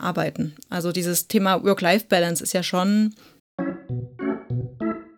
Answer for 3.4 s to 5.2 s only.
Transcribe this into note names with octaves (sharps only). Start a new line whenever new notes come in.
F#3 C#4 E4
B2
A3 C#4 F#4
B2
A3 E4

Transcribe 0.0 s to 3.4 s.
arbeiten. Also dieses Thema Work-Life-Balance ist ja schon,